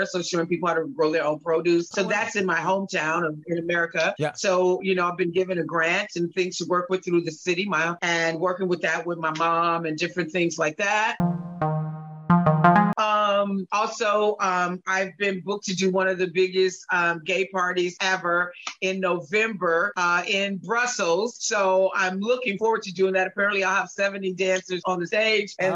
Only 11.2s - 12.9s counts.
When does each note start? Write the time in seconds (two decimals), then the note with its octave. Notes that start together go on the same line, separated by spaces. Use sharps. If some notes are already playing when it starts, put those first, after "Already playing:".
Already playing: D#3 F3
11.61 D#3
12.30 F3
12.46 D#3
12.64 F3
12.76 G#3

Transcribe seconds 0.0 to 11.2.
So showing people how to grow their own produce. So Oh, that's in my hometown of, in America. Yeah. So you know, I've been given a grant and things to work with through the city. My and working with that with my mom and different things like that.